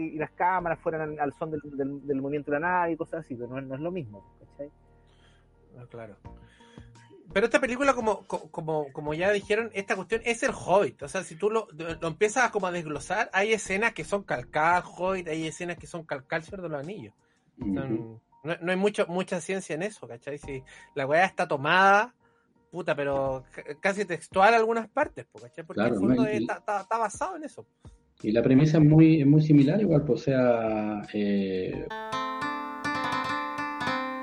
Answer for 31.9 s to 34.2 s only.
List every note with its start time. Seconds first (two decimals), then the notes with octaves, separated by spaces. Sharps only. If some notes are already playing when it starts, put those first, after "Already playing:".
Already playing: A3
32.12 C4
32.41 D4
32.84 D4
32.95 C4
33.04 B3
33.12 C4
33.24 C4 D4
33.58 D4
33.81 B3
33.87 C4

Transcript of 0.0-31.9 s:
y las cámaras fueran al, al son del, del- del movimiento de la nave y cosas así pero no, es- no es lo mismo ¿cachai? Ah, claro. Pero esta película, como, co- como, como ya dijeron, esta cuestión es el Hobbit. O sea, si tú lo, lo empiezas como a desglosar, hay escenas que son calcadas Hobbit, hay escenas que son calcadas Señor de los Anillos. Son- Ujú. no, no hay mucho, mucha ciencia en eso, ¿cachai? Si la weá está tomada, puta, pero casi textual algunas partes, ¿cachai? Porque Claro, en el fondo no, y- está, está- está basado en eso. Y la premisa es muy, es muy similar, igual, pues, o sea, eh,